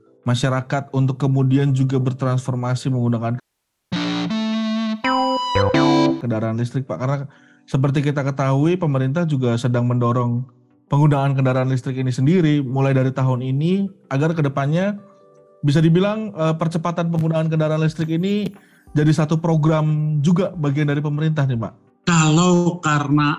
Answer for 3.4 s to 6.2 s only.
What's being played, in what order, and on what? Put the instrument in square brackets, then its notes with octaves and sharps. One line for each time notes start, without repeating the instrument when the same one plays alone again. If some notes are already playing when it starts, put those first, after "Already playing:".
[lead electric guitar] F3 D4
A3
[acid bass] C4 [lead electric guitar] B5
[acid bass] G2 [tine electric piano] B4 C5
[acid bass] D3 [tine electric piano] C4 E4 [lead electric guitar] F4 B5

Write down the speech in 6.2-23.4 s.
kendaraan listrik, Pak? Karena seperti kita ketahui, pemerintah juga sedang mendorong penggunaan kendaraan listrik ini sendiri mulai dari tahun ini agar ke depannya bisa dibilang uh, percepatan penggunaan kendaraan listrik ini jadi satu program juga bagian dari pemerintah nih, Pak. Kalau karena